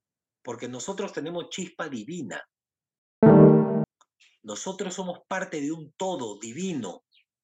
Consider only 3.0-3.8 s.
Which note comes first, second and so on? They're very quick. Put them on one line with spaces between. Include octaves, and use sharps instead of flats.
A3 D#3 G3